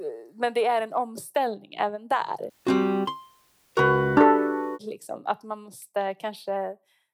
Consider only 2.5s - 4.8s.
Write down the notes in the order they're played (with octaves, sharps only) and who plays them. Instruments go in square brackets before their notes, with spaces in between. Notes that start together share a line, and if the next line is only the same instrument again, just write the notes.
[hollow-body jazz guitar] G3 C4 F#4
C6
[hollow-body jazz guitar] C#2 A#4 [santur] F#4 B4
[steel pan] D4 A4 [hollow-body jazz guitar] G4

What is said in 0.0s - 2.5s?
men det är en omställning även där.